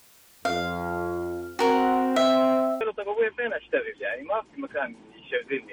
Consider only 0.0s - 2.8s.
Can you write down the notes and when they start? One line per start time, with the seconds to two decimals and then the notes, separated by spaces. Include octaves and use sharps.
0.45 F2 F5
1.59 C4 F#4 A#4 F#5
2.16 E5